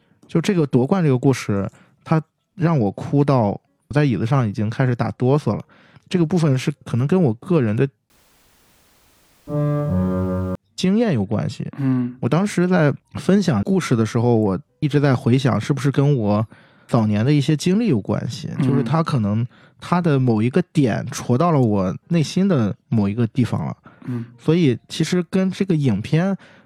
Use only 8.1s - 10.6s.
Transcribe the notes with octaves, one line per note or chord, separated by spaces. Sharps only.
D3
F#2